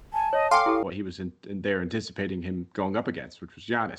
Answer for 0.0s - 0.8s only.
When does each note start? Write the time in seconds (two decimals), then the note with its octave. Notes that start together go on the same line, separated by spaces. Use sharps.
0.13 G#5 A5
0.33 C#5 D#5
0.51 A4 F5 G5 G#5 C6 D6
0.66 E4 G4 A4